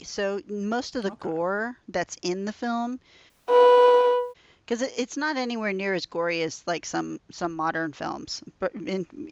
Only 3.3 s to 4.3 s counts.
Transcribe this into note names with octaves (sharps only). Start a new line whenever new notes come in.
B4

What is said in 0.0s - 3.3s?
So most of the Okay. gore that's in the film,